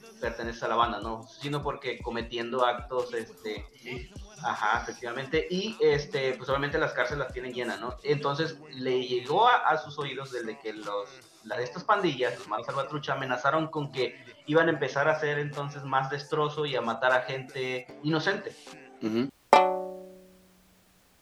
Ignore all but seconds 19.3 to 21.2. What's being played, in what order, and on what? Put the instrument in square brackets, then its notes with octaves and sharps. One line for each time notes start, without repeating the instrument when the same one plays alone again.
[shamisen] F#3 D4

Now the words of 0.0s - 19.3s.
pertenece a la banda, no, sino porque cometiendo actos, este, ajá, efectivamente, y este, pues obviamente las cárceles las tienen llenas, ¿no? Entonces le llegó a, sus oídos desde que los, la de estas pandillas, los malos salvatrucha, amenazaron con que iban a empezar a hacer entonces más destrozo y a matar a gente inocente.